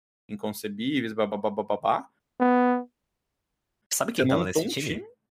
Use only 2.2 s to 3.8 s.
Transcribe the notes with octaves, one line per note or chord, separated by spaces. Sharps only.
B3